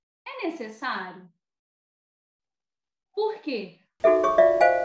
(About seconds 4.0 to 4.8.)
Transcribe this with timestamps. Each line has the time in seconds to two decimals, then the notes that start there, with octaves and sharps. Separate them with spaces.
4.04 D#4 F#4 G#4 A4 E5
4.24 G#4 C#5 C#6 D#6
4.38 F4 D5 E5 F5
4.61 C5 D#5 F5 G#5